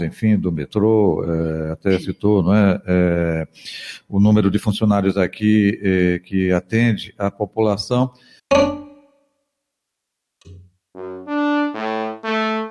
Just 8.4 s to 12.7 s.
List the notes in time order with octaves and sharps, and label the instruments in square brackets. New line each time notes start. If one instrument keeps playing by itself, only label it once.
[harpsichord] C#4 D4
[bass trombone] F#2
D4
A2
A3